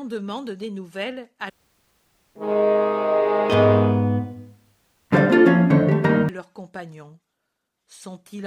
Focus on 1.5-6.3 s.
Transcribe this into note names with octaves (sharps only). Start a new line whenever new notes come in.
C3 D#3 G#3
G#2 B3 D#5
G2 D3 G3 C5 D5 F5
A#3 C4 D4 F4 A4
F3 A#3 C#4 E4 C#5 F5
F2 D3 D#3 A3 C5 C#5
A3 G4
G2 D#3 A#3 D#4 A#5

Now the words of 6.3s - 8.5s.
leurs compagnons. Sont-ils